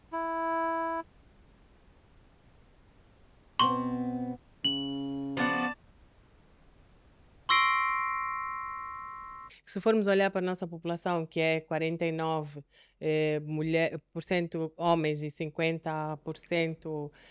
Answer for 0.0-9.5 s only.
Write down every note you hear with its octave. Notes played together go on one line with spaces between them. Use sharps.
E4
B2 B3 C4 C6 C#6
C#3 F#7
F3 B3 F#4 D5 A5
C6 C#6 E6 A#6 C7 D7